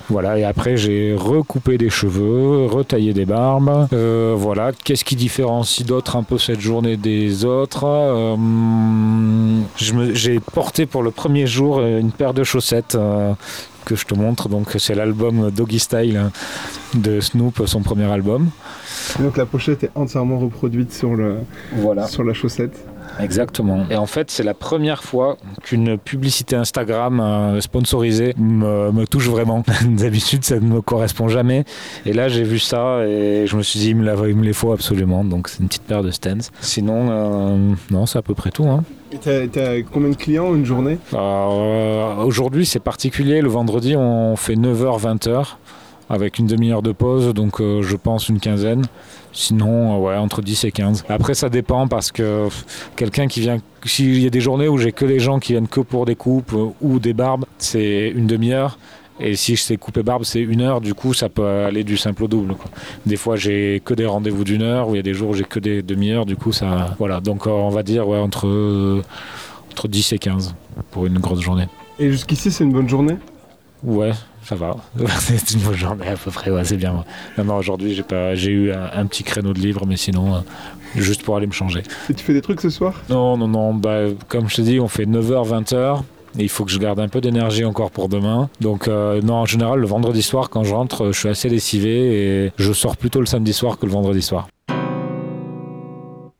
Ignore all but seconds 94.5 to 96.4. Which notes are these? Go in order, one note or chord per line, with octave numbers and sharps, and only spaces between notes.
C3 D#3 F#3 B3 C4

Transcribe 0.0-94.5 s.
Voilà, et après, j'ai recoupé des cheveux, retaillé des barbes. Euh, voilà, qu'est-ce qui différencie d'autres un peu cette journée des autres? Euh, me- J'ai porté pour le premier jour une paire de chaussettes. Que je te montre. Donc c'est l'album Doggy Style hein, de Snoop, son premier album. Et Donc la pochette est entièrement reproduite sur, le, Voilà. sur la chaussette. Exactement. Et en fait, c'est la première fois qu'une publicité Instagram euh, sponsorisée me, me touche vraiment. D'habitude, ça ne me correspond jamais. Et là, j'ai vu ça et je me suis dit, il me, la- il me les faut absolument. Donc c'est une petite paire de stands. Sinon, euh, non, c'est à peu près tout. hein. Et t'as, combien de clients une journée? Alors, euh, Aujourd'hui, c'est particulier. Le vendredi, on fait 9h-20h avec une demi-heure de pause, donc euh, je pense une quinzaine. Sinon, euh, ouais, entre 10 et 15. Après, ça dépend parce que quelqu'un qui vient. S'il y a des journées où j'ai que les gens qui viennent que pour des coupes euh, ou des barbes, c'est une demi-heure. Et si je sais couper barbe, c'est une heure. Du coup, ça peut aller du simple au double. quoi. Des fois, j'ai que des rendez-vous d'une heure, ou il y a des jours où j'ai que des demi-heures. Du coup, ça. Voilà. Donc, on va dire ouais, entre, euh, entre 10 et 15 pour une grosse journée. Et jusqu'ici c'est une bonne journée? Ouais, ça va. c'est une bonne journée à peu près, ouais, c'est bien. Non, non, aujourd'hui, j'ai pas, j'ai eu un, un petit créneau de livre, mais sinon, euh, juste pour aller me changer. Et tu fais des trucs ce soir? Non, non, non, bah, comme je te dis, on fait 9h, 20h. Et il faut que je garde un peu d'énergie encore pour demain. Donc euh, non, en général, le vendredi soir, quand je rentre, je suis assez lessivé et je sors plutôt le samedi soir que le vendredi soir.